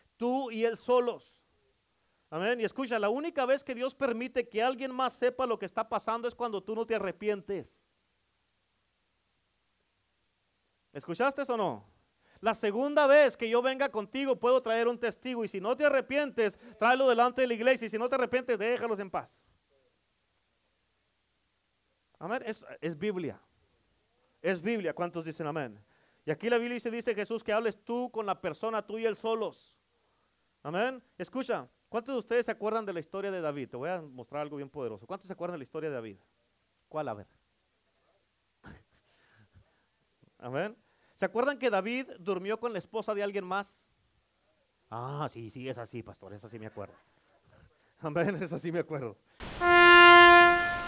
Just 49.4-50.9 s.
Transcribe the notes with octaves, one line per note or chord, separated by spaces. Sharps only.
F4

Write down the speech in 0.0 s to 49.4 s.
tú y él solos. Amén. Y escucha, la única vez que Dios permite que alguien más sepa lo que está pasando es cuando tú no te arrepientes. ¿Escuchaste o no? La segunda vez que yo venga contigo puedo traer un testigo y si no te arrepientes, tráelo delante de la iglesia y si no te arrepientes, déjalos en paz. Amén. Es, es Biblia. Es Biblia. ¿Cuántos dicen amén? Y aquí la Biblia dice, dice Jesús que hables tú con la persona, tú y él solos. Amén. Escucha, ¿cuántos de ustedes se acuerdan de la historia de David? Te voy a mostrar algo bien poderoso. ¿Cuántos se acuerdan de la historia de David? ¿Cuál? A ver. Amén. ¿Se acuerdan que David durmió con la esposa de alguien más? Ah, sí, sí, es así, pastor, es así me acuerdo. Amén, es así me acuerdo.